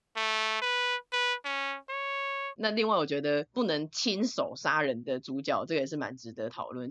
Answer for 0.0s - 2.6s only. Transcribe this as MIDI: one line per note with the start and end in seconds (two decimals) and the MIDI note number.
0.16 0.57 57
0.62 0.96 71
1.12 1.34 71
1.45 1.77 61
1.89 2.51 73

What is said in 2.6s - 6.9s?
那另外，我觉得不能亲手杀人的主角，这个也是蛮值得讨论。